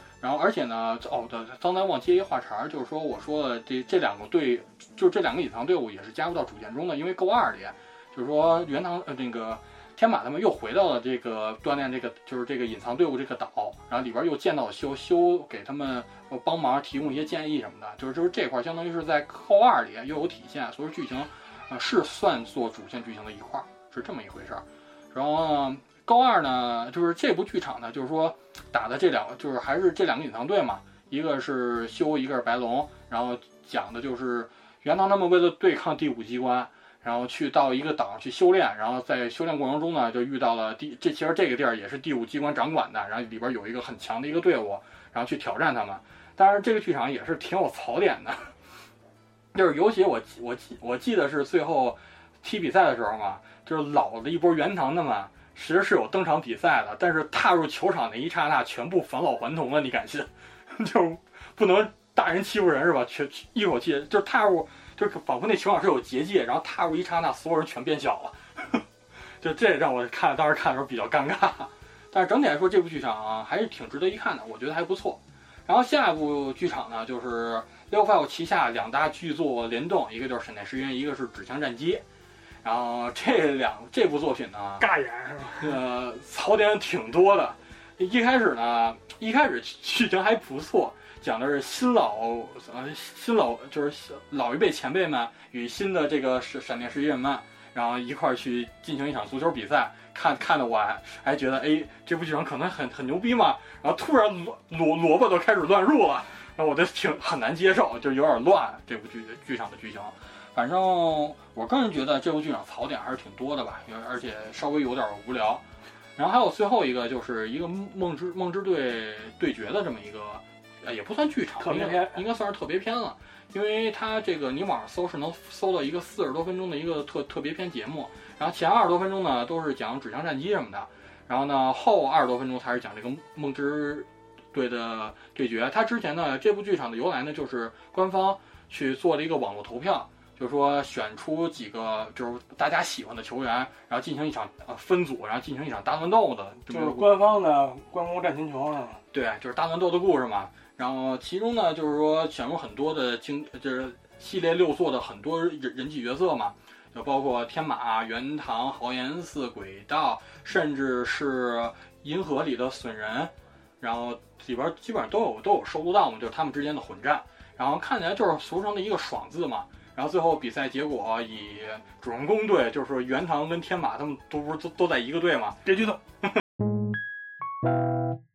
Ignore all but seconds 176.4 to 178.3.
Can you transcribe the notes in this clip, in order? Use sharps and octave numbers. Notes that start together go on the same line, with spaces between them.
A2 G#3
G#6
C#6
B2 E4 B4 E5 F5 G5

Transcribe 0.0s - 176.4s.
然后，而且呢，哦，对，刚才忘接一话茬儿，就是说我说的这这两个队，就这两个隐藏队伍也是加入到主线中的，因为 GO 二里，就是说原唐呃那个天马他们又回到了这个锻炼这个就是这个隐藏队伍这个岛，然后里边又见到修修给他们 帮忙提供一些建议什么的，就是就是这块相当于是在 GO 二里又有体现，所以剧情 呃是算作主线剧情的一块，是这么一回事儿。然后，高二呢，就是这部剧场呢，就是说打的这两个，就是还是这两个隐藏队嘛，一个是修，一个是白龙，然后讲的就是元堂他们为了对抗第五机关，然后去到一个岛去修炼，然后在修炼过程中呢，就遇到了第这其实这个地儿也是第五机关掌管的，然后里边有一个很强的一个队伍，然后去挑战他们。当然，这个剧场也是挺有槽点的，就是尤其我我记我记得是最后踢比赛的时候嘛，就是老的一波元堂的嘛，其实是有登场比赛的，但是踏入球场那一刹那，全部返老还童了，你敢信？就是不能大人欺负人是吧？全一口气就是踏入，就是仿佛那球场是有结界，然后踏入一刹那，所有人全变小了，就这让我看当时看的时候比较尴尬。但是整体来说，这部剧场啊还是挺值得一看的，我觉得还不错。然后下一部剧场呢，就是 Leo Five 旗下两大剧作联动，一个就是《闪电十一人》，一个是《指向战机》。然后这两这部作品呢，尬演是吧？呃，槽点挺多的。一开始呢，一开始剧情还不错，讲的是新老呃新老就是老一辈前辈们与新的这个闪闪电十一人们，然后一块儿去进行一场足球比赛。看看的我还还觉得，哎，这部剧场可能很很牛逼嘛。然后突然萝萝萝卜都开始乱入了，然后我就挺很难接受，就有点乱。这部剧剧场的剧情，反正我个人觉得这部剧场槽点还是挺多的吧，而且稍微有点无聊。然后还有最后一个就是一个梦之梦之队对决的这么一个，也不算剧场，特别篇应该应该算是特别篇了，因为它这个你网上搜是能搜到一个四十多分钟的一个特特别篇节目，然后前二十多分钟呢都是讲指向战机什么的，然后呢后二十多分钟才是讲这个梦之队的对决。它之前呢这部剧场的由来呢就是官方去做了一个网络投票。就是说选出几个就是大家喜欢的球员，然后进行一场呃分组，然后进行一场大乱斗的，就是官方的关公战秦琼是吗？对，就是大乱斗的故事嘛。然后其中呢，就是说选入很多的经，就是系列六作的很多人人气角色嘛，就包括天马、元堂、豪岩寺、轨道，甚至是银河里的损人，然后里边基本上都有都有收录到嘛，就是他们之间的混战。然后看起来就是俗称的一个爽字嘛。然后最后比赛结果以主人公队，就是元堂跟天马他们都不是都都在一个队嘛，别剧透，